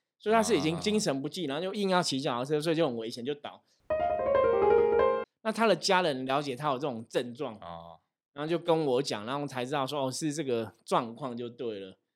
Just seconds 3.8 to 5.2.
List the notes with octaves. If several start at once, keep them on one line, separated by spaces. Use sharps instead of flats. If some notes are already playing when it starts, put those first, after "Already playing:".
D#5
F5
D#5
C5
C#5
C5
A#4
G4
G#4
A#4
G#4
A#4
C5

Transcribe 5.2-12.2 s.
那他的家人了解他有这种症状啊，然后就跟我讲，然后才知道说哦是这个状况就对了，